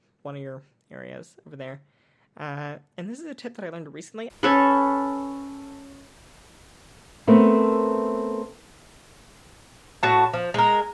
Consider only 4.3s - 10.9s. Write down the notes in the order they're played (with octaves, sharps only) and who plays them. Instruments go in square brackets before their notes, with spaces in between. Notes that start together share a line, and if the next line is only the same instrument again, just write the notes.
[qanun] C#4 A4 B4
[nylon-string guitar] A3 B3 C4 A4 A#4 E5
[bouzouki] A2 F#4 A5
F3
G#3 A#4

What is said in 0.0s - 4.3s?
one of your areas over there. Uh, and this is a tip that I learned recently.